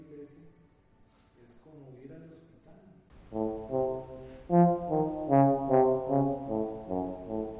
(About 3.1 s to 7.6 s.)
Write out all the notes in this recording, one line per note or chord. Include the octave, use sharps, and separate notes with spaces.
A2
C3
F3
D#3
C#3
C3
C#3
A2
F#2
A2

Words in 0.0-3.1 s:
iglesia es como ir al hospital.